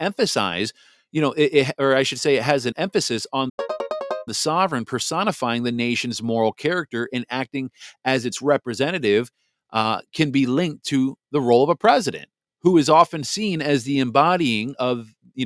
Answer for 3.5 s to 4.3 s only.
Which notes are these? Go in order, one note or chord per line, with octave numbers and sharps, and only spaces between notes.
A#4 C#5
C5 D#5
A#4 C#5
D#5
C#5
C5 D#5